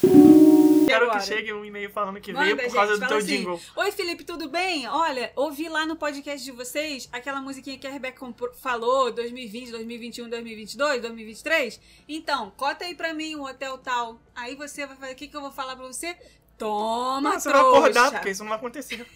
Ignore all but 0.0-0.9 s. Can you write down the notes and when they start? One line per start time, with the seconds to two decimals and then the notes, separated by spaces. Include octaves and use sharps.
0.04 F#4
0.14 D4
0.25 D#4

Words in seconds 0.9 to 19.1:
quero agora. que chegue um e-mail falando que Manda, veio por gente, causa do teu assim, jingle. Oi, Felipe, tudo bem? Olha, ouvi lá no podcast de vocês aquela musiquinha que a Rebeca falou, 2020, 2021, 2022, 2023. Então, cota aí pra mim um hotel tal. Aí você vai fazer, o que, que eu vou falar pra você? Toma, Não, você vai acordar, porque isso não vai acontecer.